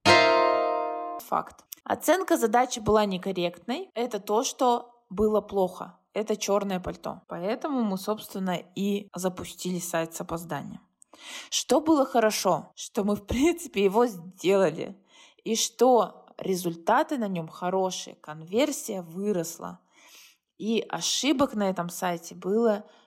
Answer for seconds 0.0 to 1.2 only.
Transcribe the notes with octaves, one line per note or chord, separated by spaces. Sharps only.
D#4 F4 A#4 C5 E5